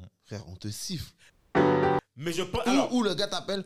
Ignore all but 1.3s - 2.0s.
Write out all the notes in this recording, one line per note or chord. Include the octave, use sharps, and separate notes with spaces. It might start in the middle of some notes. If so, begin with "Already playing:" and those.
G2 D3 F#3 B3 G4
G4